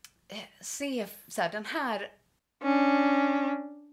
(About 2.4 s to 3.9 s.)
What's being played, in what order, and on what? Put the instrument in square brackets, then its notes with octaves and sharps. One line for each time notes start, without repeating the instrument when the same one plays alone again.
[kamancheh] C#4 D4